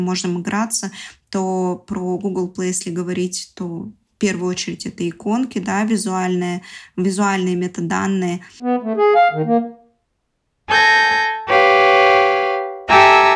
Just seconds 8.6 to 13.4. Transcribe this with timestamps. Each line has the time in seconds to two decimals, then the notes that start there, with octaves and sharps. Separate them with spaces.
8.63 B3
8.83 A3
8.97 G#4
9.15 F5
9.33 D#3
9.46 A#3
10.68 A4 G#5 G6 A#6
11.47 G4 B4 C#5 F5
12.89 G4 A4 E5 G#5 A#5 E6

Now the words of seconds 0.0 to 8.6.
можем играться, то про Google Play, если говорить, то в первую очередь это иконки, да, визуальные, визуальные метаданные